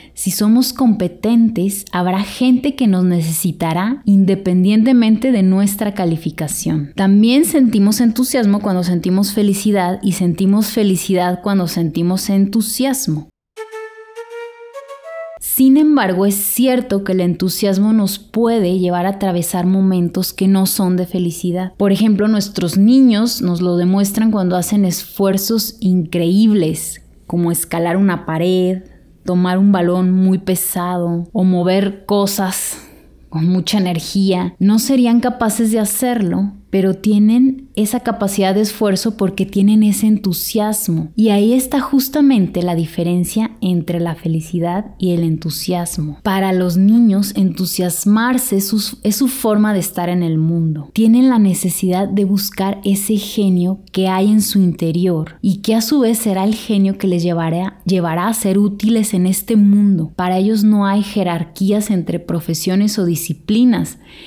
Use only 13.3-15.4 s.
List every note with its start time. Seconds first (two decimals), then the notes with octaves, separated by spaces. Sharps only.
13.57 A4
13.72 A4
14.16 A#4
14.30 A#4
14.74 C#5
14.89 C#5
15.04 E5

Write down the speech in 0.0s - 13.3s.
Si somos competentes, habrá gente que nos necesitará independientemente de nuestra calificación. También sentimos entusiasmo cuando sentimos felicidad y sentimos felicidad cuando sentimos entusiasmo.